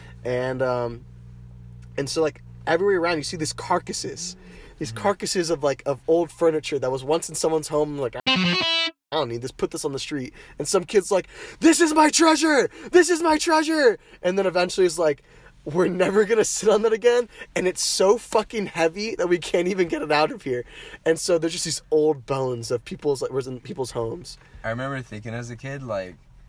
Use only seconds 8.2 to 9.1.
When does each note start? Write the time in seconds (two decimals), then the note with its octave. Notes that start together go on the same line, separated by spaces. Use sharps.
8.28 C4
8.36 F#3
8.45 F3
8.54 F#4
8.62 E4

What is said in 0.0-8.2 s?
and um, and so like everywhere around you see these carcasses these carcasses of like of old furniture that was once in someone's home like i